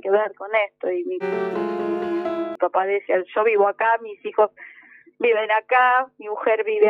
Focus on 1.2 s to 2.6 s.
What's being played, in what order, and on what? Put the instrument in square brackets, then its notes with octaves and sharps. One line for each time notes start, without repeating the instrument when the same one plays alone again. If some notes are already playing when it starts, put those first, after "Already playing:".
Already playing: [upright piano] F#3 [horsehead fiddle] G4
[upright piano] A3
[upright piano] G#3 [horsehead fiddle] F4
[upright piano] G#3
G#3
E4